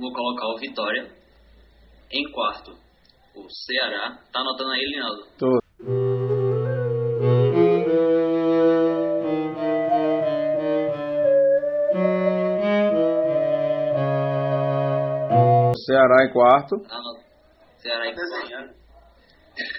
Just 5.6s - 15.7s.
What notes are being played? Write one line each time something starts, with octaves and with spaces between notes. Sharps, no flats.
F#4
B2 G4
G4
G#4
G4
A4
C5
B4
A#4
B2 G#4
A4
G#4
F3 G#4
A#4
E3 B4
B4
D5
D#3
D#3 E5
D#3 F5
E5
D#5
E5
D3 D#5
D#3 D5
D3 D5
C#5
D5
F#3 D5
D#5
D5
D#5
G#3
E3
D3
D5
C#3 D#5
B2 F5